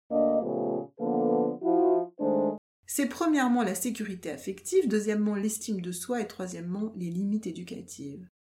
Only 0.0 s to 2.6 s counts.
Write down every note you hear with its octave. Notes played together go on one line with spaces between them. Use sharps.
D2 A#3 D4 D#5
A#2 C#3 F3 A3 B3 G4
D3 F3 A#3 B3 A4 B4
F3 E4 F#4
D#3 G#3 A3 D4 C5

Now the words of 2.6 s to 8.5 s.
C'est premièrement la sécurité affective, deuxièmement l'estime de soi et troisièmement les limites éducatives.